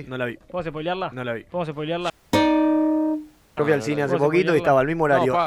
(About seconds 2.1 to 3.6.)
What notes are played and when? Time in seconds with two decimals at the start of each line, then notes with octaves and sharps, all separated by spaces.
2.33 D#4 D5